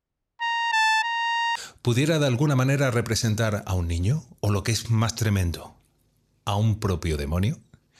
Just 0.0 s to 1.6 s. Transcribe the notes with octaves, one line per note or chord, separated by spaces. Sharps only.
A#5
A5
A#5